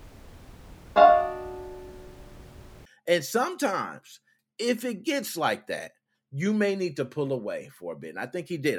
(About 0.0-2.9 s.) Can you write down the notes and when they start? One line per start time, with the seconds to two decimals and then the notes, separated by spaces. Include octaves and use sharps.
0.96 D4 F#4 D#5 F5 F#5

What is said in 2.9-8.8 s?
And sometimes, if it gets like that, you may need to pull away for a bit. And I think he did.